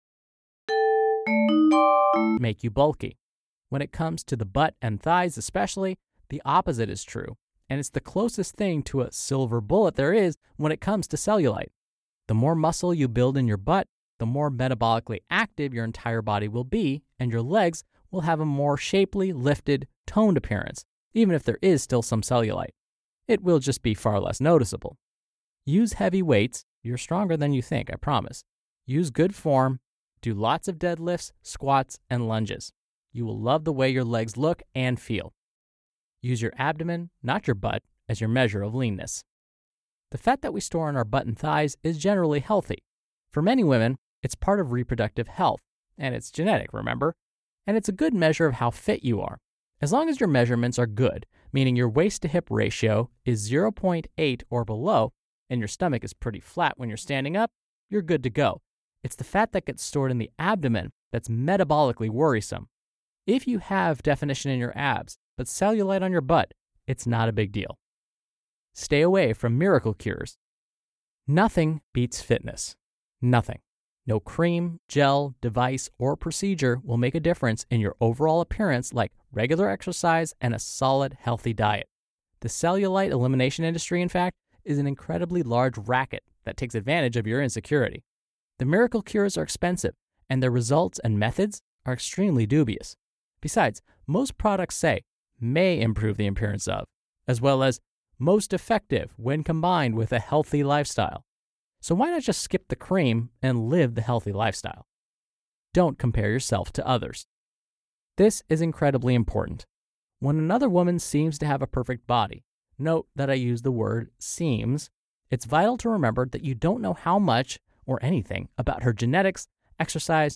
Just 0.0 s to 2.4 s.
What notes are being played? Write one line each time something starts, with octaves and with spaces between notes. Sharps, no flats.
A4 G5
A3 D5
D#4
D5 G5 C6 D6
A3 E4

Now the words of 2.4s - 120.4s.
make you bulky. When it comes to the butt and thighs, especially, the opposite is true, and it's the closest thing to a silver bullet there is when it comes to cellulite. The more muscle you build in your butt, the more metabolically active your entire body will be, and your legs will have a more shapely, lifted, toned appearance, even if there is still some cellulite. It will just be far less noticeable. Use heavy weights. You're stronger than you think, I promise. Use good form. Do lots of deadlifts, squats, and lunges. You will love the way your legs look and feel. Use your abdomen, not your butt, as your measure of leanness. The fat that we store in our butt and thighs is generally healthy. For many women, it's part of reproductive health, and it's genetic, remember? And it's a good measure of how fit you are. As long as your measurements are good, meaning your waist to hip ratio is 0.8 or below, and your stomach is pretty flat when you're standing up, you're good to go. It's the fat that gets stored in the abdomen that's metabolically worrisome. If you have definition in your abs, but cellulite on your butt, it's not a big deal. Stay away from miracle cures. Nothing beats fitness. Nothing. No cream, gel, device, or procedure will make a difference in your overall appearance like regular exercise and a solid, healthy diet. The cellulite elimination industry, in fact, is an incredibly large racket that takes advantage of your insecurity. The miracle cures are expensive, and their results and methods are extremely dubious. Besides, most products say may improve the appearance of, as well as most effective when combined with a healthy lifestyle. So why not just skip the cream and live the healthy lifestyle? Don't compare yourself to others. This is incredibly important. When another woman seems to have a perfect body, note that I use the word seems. It's vital to remember that you don't know how much or anything about her genetics, exercise,